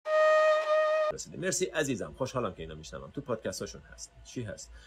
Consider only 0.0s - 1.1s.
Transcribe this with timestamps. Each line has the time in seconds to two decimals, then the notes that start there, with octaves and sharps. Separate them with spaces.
0.09 D#5
0.67 D#5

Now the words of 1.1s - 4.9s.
رسیده. مرسی عزیزم. خوشحالم که اینا میشنوم. تو پادکست هاشون هست. چی هست؟